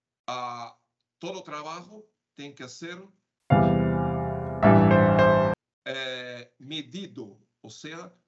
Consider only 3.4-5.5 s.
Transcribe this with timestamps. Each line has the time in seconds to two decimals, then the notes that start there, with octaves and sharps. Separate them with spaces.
3.50 E2 C3 E3 G3 F5
4.63 A1 G2 E3 G3 E5
4.91 C5
5.19 C5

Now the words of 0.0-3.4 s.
Uh, todo trabajo tiene que ser